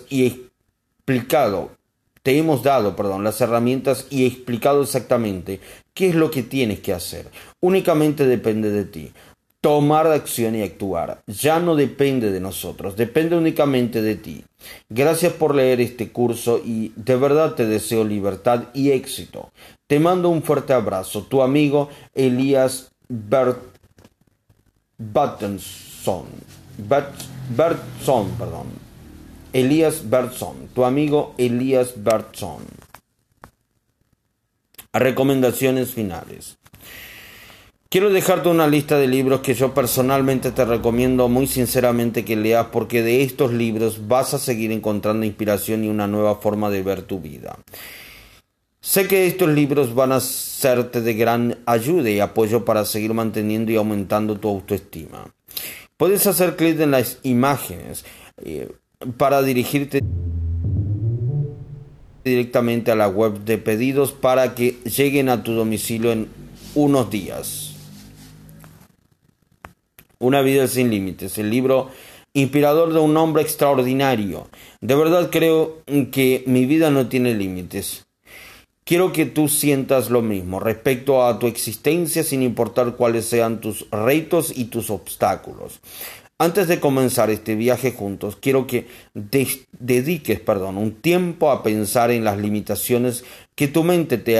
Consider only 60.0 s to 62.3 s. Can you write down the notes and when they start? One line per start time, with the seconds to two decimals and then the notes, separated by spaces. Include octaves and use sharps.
60.01 F2
60.26 E2
60.64 F#2
60.77 G2
60.89 G#2
61.02 A#2
61.15 B2
61.28 D3